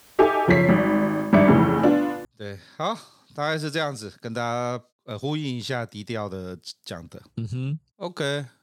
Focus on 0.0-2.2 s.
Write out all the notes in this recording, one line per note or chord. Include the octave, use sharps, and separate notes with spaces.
D#4 G4 A4 E5 G#5 D6
F#1 F3 C#5 B6 C7
G#1 G3
G#1 G2 G3 E5 D6 C#7
F2 A2 C#3 E3
B3 D4 F4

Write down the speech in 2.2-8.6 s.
对，好，大概是这样子，跟大家呃呼应一下低调的讲的。嗯哼，OK，